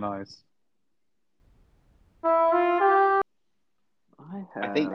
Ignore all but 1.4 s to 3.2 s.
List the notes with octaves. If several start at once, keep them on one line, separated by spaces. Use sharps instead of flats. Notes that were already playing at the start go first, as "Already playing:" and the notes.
E4
F4
G4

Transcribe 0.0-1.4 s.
nice.